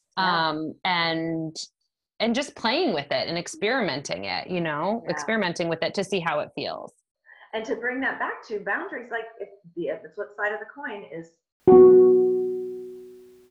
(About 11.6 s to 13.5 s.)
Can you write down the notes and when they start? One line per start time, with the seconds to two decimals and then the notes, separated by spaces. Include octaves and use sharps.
11.68 B3 F#4